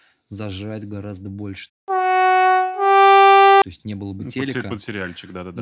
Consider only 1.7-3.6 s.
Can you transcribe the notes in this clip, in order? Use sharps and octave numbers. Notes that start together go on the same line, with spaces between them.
F#4
G4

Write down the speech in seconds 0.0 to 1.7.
зажрать гораздо больше.